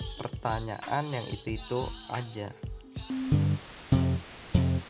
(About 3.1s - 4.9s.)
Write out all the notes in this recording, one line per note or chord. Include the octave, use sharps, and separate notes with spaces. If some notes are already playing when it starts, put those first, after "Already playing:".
Already playing: C4
G2 D3
F2 C3
F2 C3